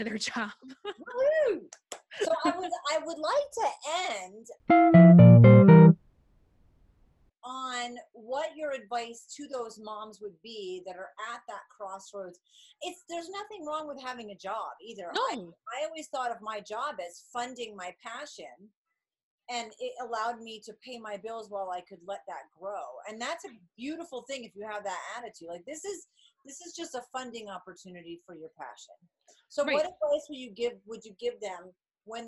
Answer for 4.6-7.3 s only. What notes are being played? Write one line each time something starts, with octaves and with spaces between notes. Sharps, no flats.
E4 F5
F3 E5
A#2 D5
G3 C5
E3 A#4